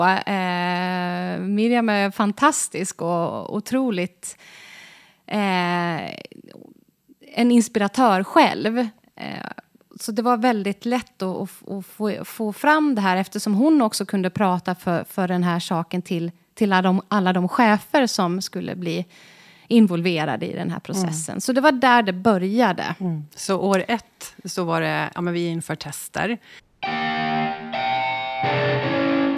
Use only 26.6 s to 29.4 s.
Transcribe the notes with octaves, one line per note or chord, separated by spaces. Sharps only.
A#3 G4 G5
E5 G5
C3 G#4 A#4 C5 D5 A5
C#4 E4 C#5